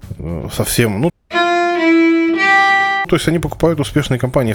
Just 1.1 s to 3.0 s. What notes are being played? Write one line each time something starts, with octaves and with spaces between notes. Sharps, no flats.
F4
E4
G4